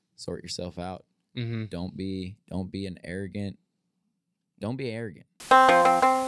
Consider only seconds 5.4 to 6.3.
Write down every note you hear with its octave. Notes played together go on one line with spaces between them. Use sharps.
C4
F3
C4
C4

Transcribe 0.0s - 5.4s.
sort yourself out. Mm-hmm. Don't be don't be an arrogant. Don't be arrogant.